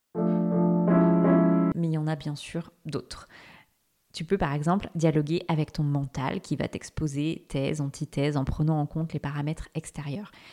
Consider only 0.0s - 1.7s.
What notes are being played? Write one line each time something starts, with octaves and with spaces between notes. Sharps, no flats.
F3 A3 D4
F3 A3 D4
F3 G#3 C#4 E4
F3 G#3 C#4 E4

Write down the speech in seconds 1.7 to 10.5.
mais il y en a bien sûr d'autres. Tu peux par exemple dialoguer avec ton mental qui va t'exposer thèse, antithèse en prenant en compte les paramètres extérieurs.